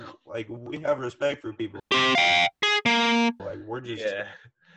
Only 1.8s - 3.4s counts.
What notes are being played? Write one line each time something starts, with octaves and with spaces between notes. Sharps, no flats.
C4 G4
F5 G5
G#4
A#3